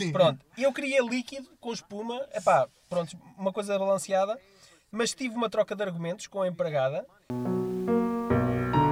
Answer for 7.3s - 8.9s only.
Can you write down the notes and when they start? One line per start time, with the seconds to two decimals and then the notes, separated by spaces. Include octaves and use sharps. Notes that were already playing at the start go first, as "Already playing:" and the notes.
Already playing: B2
7.45 F#3
7.88 A#3
8.30 B1
8.73 D3 A#5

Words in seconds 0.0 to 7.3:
Sim. Pronto. Eu queria líquido com espuma, epá, pronto, uma coisa balanceada, mas tive uma troca de argumentos com a empregada